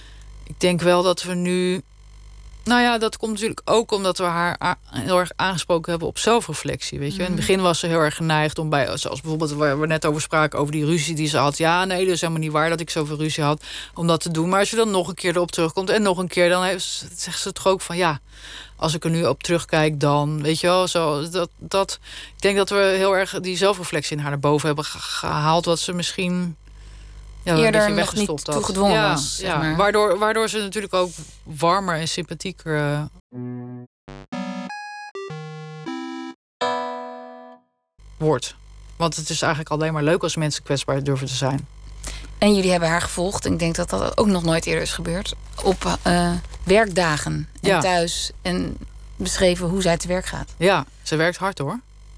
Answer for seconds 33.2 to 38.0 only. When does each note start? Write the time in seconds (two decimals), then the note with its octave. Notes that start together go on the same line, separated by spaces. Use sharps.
33.32 B2
34.08 G1
34.32 F#3 G3 B3
34.69 G#5 G#6
35.15 G4
35.30 D#3
35.86 C4 E4
36.61 B3 D4 E4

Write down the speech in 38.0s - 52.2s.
wordt. Want het is eigenlijk alleen maar leuk als mensen kwetsbaar durven te zijn. En jullie hebben haar gevolgd. Ik denk dat dat ook nog nooit eerder is gebeurd. Op uh, werkdagen en thuis. En beschreven hoe zij te werk gaat. Ja, ze werkt hard hoor.